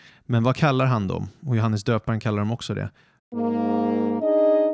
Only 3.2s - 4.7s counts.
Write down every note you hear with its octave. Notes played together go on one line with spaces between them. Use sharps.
G#2 A#3
D4 D#4 G#4 D#5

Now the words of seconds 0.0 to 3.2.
Men vad kallar han dem? Och Johannes döparen kallar dem också det.